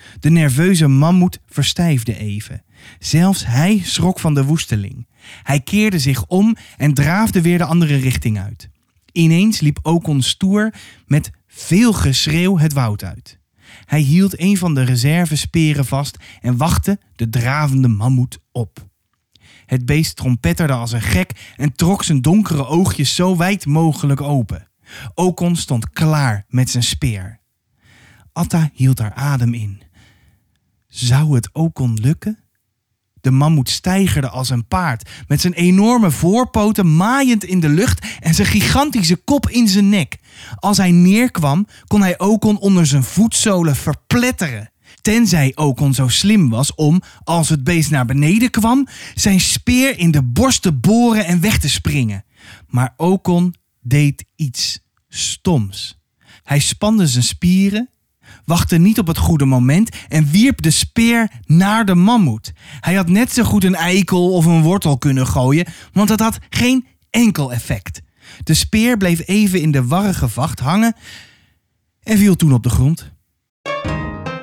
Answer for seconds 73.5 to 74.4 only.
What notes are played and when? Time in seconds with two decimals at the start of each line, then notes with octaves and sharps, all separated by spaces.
73.66 C#5 D5
73.84 C#2 G2 D#3 F3 G#3
73.98 G#1 D#2 G#2
74.13 F#2
74.26 E3 C4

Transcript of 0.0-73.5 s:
De nerveuze mammoet verstijfde even. Zelfs hij schrok van de woesteling. Hij keerde zich om en draafde weer de andere richting uit. Ineens liep Okon stoer met veel geschreeuw het woud uit. Hij hield een van de reservesperen vast en wachtte de dravende mammoet op. Het beest trompetterde als een gek en trok zijn donkere oogjes zo wijd mogelijk open. Okon stond klaar met zijn speer. Atta hield haar adem in. Zou het Okon lukken? De mammoet stijgerde als een paard, met zijn enorme voorpoten maaiend in de lucht en zijn gigantische kop in zijn nek. Als hij neerkwam, kon hij Okon onder zijn voetzolen verpletteren. Tenzij Okon zo slim was om, als het beest naar beneden kwam, zijn speer in de borst te boren en weg te springen. Maar Okon deed iets stoms. Hij spande zijn spieren wachtte niet op het goede moment en wierp de speer naar de mammoet. Hij had net zo goed een eikel of een wortel kunnen gooien, want het had geen enkel effect. De speer bleef even in de warrige vacht hangen en viel toen op de grond.